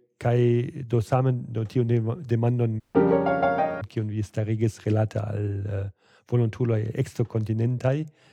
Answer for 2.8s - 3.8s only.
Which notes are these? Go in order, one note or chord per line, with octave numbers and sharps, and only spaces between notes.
F2 C#3 G3 G4 A#4
A#4 C#5
C#5 F5
C#5 F5
D#5 G5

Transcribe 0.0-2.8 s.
kai do samen do tion demandon